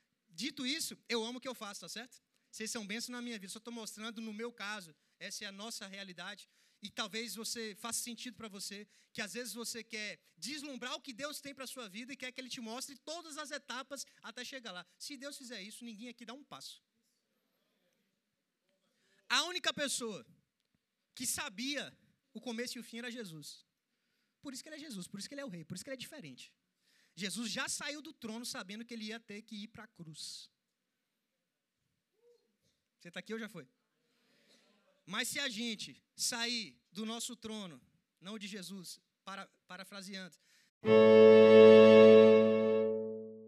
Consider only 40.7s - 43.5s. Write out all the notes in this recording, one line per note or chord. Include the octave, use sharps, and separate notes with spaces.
A2 A4 C#5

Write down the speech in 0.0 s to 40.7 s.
Dito isso, eu amo o que eu faço, tá certo? Vocês são bênçãos na minha vida, só estou mostrando no meu caso, essa é a nossa realidade. E talvez você faça sentido para você que às vezes você quer deslumbrar o que Deus tem para a sua vida e quer que Ele te mostre todas as etapas até chegar lá. Se Deus fizer isso, ninguém aqui dá um passo. A única pessoa que sabia o começo e o fim era Jesus. Por isso que ele é Jesus, por isso que ele é o rei, por isso que ele é diferente. Jesus já saiu do trono sabendo que ele ia ter que ir para a cruz. Você está aqui ou já foi? Mas se a gente sair do nosso trono, não de Jesus, para, parafraseando,